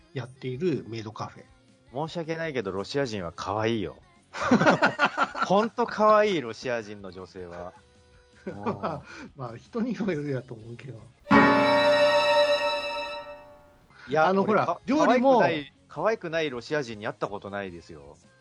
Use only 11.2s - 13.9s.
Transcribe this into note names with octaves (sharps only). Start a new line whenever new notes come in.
F#2 B2 G#3 D5 A#5 E6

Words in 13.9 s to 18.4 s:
いや、あのほら料理も可愛くない、可愛くないロシア人に会ったことないですよ。